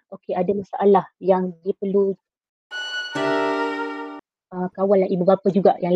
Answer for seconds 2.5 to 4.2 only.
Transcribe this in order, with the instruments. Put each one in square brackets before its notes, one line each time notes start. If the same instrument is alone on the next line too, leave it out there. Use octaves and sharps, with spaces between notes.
[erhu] F#6
[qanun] D4 G4 E5 [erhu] A#4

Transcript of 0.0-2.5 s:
okey ada masalah yang dia perlu